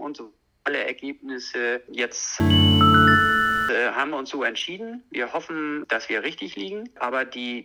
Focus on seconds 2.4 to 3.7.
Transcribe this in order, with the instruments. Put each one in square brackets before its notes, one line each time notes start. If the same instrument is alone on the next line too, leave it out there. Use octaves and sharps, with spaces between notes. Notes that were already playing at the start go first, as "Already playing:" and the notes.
Already playing: [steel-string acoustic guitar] F#2 D3 A3 E4 A4
[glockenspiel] F#7
E6
F#6
A6